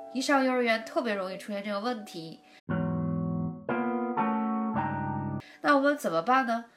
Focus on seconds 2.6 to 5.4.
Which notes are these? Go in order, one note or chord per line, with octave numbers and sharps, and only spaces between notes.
E2 G#2 F#3
A#3 B3 F4 A#4
A3 C#4 F#4 A4 A#4
C#2 G2 D4 D#4 G5 A#5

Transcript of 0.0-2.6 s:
一上幼儿园特别容易出现这个问题，